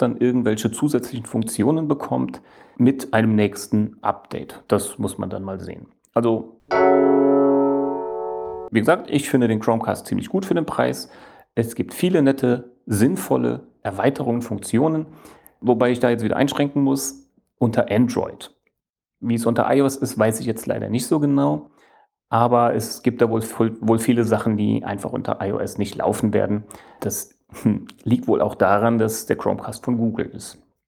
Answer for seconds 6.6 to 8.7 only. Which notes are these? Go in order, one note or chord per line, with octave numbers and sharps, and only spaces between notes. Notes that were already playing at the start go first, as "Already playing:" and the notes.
C#3 F#3 A4 C#5 E5 F#5